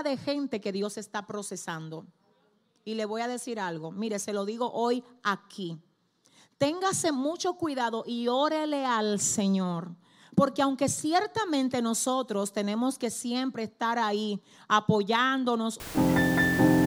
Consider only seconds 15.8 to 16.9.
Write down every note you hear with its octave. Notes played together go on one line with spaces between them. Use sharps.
F2 C3 D#3
A6
A6
F2 C3 D#3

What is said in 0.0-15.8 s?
de gente que Dios está procesando. Y le voy a decir algo, mire, se lo digo hoy aquí. Téngase mucho cuidado y órele al Señor. Porque aunque ciertamente nosotros tenemos que siempre estar ahí apoyándonos